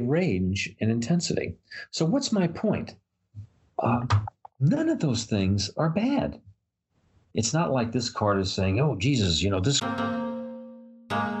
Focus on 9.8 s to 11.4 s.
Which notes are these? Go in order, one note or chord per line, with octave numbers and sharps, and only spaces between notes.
A#3 C4
A#3 C4
G#3 A#3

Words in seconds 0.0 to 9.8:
range in intensity. So, what's my point? Uh, none of those things are bad. It's not like this card is saying, "Oh, Jesus, you know, this